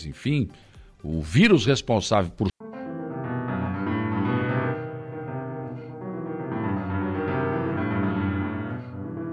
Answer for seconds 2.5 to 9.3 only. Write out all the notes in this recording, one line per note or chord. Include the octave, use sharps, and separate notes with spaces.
A3
C4
E3
D#3
C3
B2
F#2
F#2
G2
A2
G2
B2
B2
C3
D#3
D#3
C3
D#3
D#3
B2
D#3
D#3
F#3
E3
D#3
C3
A2
G2
F#2
G2
F#3
D#3
C3
D#3
E3
E3
G2
A2
G2
F#2
G2
G2
A2
A2
B2
G2
E3
E3